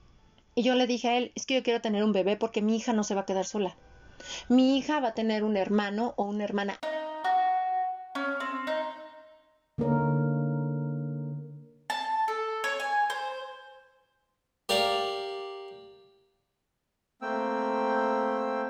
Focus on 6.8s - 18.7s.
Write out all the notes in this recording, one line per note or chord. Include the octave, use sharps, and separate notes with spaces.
D#4
F#4
C#4
C4
D#4
D3 A#3 D#4 A#4 C#5
A5
A4
C#5
G#5
C5
G4 A#4 D5 F5
A3 A#3 C4 G5 E6